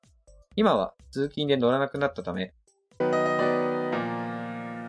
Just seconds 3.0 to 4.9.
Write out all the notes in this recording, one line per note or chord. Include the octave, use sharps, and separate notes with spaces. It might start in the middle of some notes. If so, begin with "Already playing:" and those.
Already playing: D#3 F#3 B3 B4
D#5
D#5
D#3 F#3 B3 D5
A#2 F3 A#3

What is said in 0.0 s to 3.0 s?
今は通勤で乗らなくなったため、